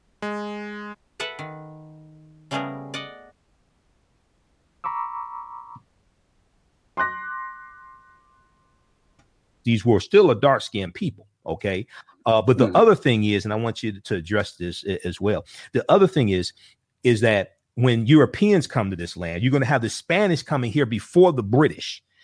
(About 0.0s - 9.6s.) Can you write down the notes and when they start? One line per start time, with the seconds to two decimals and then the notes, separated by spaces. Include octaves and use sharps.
0.22 G#3
1.20 A4 B4 E5 F#5 A5
1.39 D#3
2.51 C#3 G3 A3 B3 G#4 A#4
2.94 D5 D#5 F#5
4.84 A#5 B5 C#6 D6 E6
6.97 C6 D6 F#6 A#6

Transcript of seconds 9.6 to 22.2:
These were still a dark skinned people. Okay. Uh, but the mm. other thing is, and I want you to address this as well. The other thing is, is that when Europeans come to this land, you're going to have the Spanish coming here before the British.